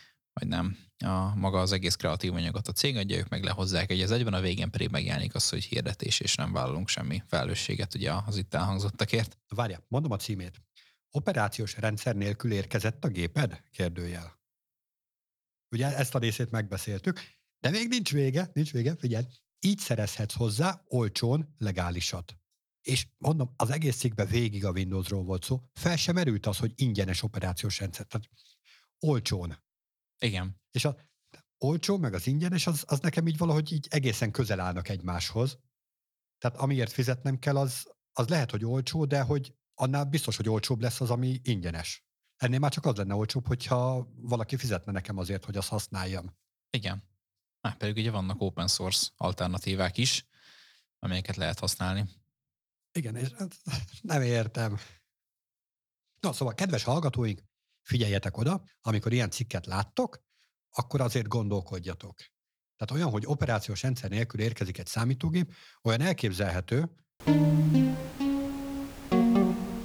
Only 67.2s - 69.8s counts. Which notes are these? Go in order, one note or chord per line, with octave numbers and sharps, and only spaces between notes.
D#3 D4
C4
C#4
F#3 A#3
G3
F#3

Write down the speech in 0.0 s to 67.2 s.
vagy nem. A, maga az egész kreatív anyagot a cég adja, ők meg lehozzák egy az egyben, a végén pedig megjelenik az, hogy hirdetés, és nem vállalunk semmi felelősséget ugye az itt elhangzottakért. Várja, mondom a címét. Operációs rendszer nélkül érkezett a géped? Kérdőjel. Ugye ezt a részét megbeszéltük, de még nincs vége, nincs vége, figyelj. Így szerezhetsz hozzá olcsón legálisat. És mondom, az egész cikkben végig a Windowsról volt szó, fel sem merült az, hogy ingyenes operációs rendszer. Tehát olcsón. Igen. És a olcsó, meg az ingyenes, az, az nekem így valahogy így egészen közel állnak egymáshoz. Tehát amiért fizetnem kell, az, az lehet, hogy olcsó, de hogy annál biztos, hogy olcsóbb lesz az, ami ingyenes. Ennél már csak az lenne olcsóbb, hogyha valaki fizetne nekem azért, hogy azt használjam. Igen. Már pedig ugye vannak open source alternatívák is, amelyeket lehet használni. Igen, és hát nem értem. Na, szóval, kedves hallgatóink, figyeljetek oda, amikor ilyen cikket láttok, akkor azért gondolkodjatok. Tehát olyan, hogy operációs rendszer nélkül érkezik egy számítógép, olyan elképzelhető,